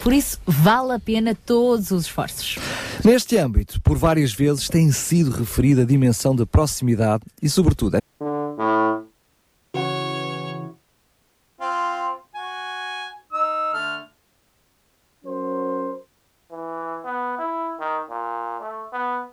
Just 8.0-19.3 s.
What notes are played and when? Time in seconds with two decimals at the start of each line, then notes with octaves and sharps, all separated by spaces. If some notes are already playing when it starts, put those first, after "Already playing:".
8.21 D3
8.58 A2
9.74 C#3 E3 F#4 C#5 F#5
11.61 C4 F4
12.35 F#4 G#5
13.32 D#4 E6
13.73 D3 A3 F6
15.25 F#3 C#4 A#4 C5
16.51 E3
17.05 B3
17.38 E4
17.80 D#3
18.10 A#2
18.61 A3
18.93 B3